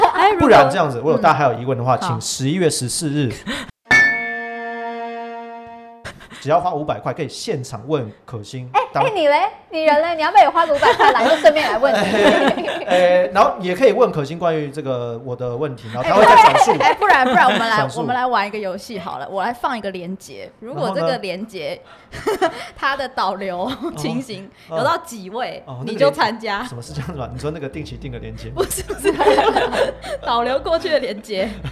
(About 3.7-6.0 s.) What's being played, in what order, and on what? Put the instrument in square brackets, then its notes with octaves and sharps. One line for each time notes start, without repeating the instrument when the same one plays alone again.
[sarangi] A#3 [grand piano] A6 C#7